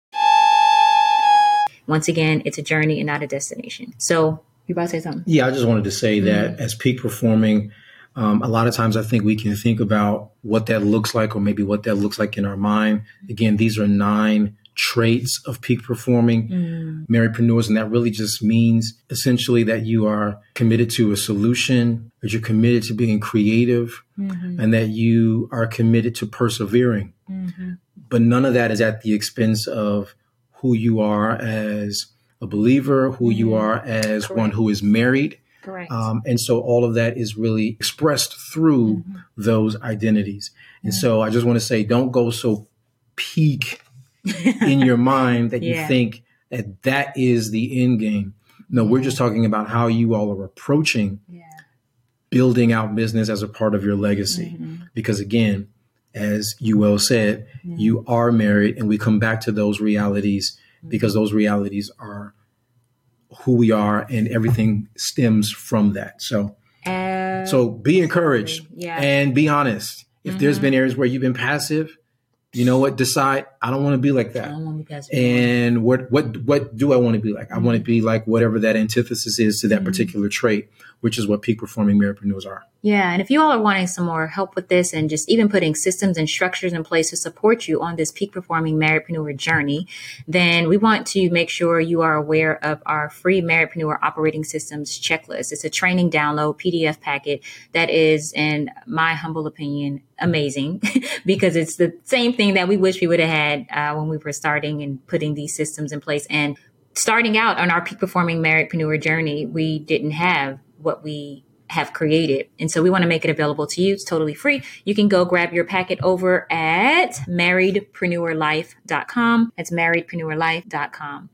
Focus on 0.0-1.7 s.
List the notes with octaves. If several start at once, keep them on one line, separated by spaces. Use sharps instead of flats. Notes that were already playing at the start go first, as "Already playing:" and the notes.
G#5 A5
G#5